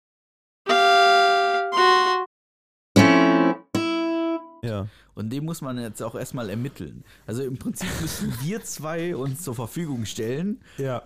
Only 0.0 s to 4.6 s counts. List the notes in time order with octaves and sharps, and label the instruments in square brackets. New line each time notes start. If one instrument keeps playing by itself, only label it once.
[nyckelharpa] G4 F5
F#4 C6
[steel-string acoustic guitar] F3 A3 C4 C#4 E4
E4